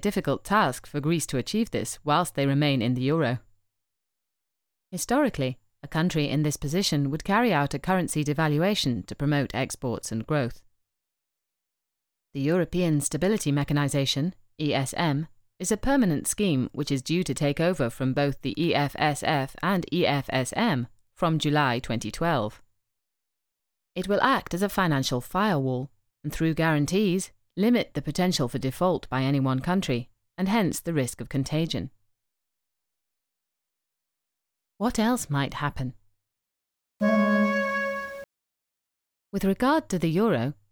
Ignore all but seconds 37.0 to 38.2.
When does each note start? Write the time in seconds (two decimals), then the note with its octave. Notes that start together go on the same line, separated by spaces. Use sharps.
37.01 G#3 C#5
37.08 A3
37.16 G#3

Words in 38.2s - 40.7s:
With regard to the euro,